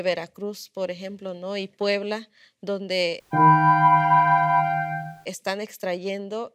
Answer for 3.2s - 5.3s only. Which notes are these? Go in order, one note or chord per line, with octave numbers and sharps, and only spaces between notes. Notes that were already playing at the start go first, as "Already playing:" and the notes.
D#3 F5 G5 B5